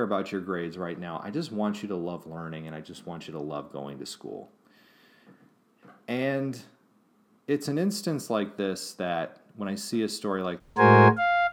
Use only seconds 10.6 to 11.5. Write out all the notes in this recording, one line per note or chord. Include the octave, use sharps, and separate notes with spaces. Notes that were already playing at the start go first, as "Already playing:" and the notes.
A2 G#3 F#4 A#4 C5 G#5
F5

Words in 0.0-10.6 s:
about your grades right now. I just want you to love learning and I just want you to love going to school. And it's an instance like this that when I see a story like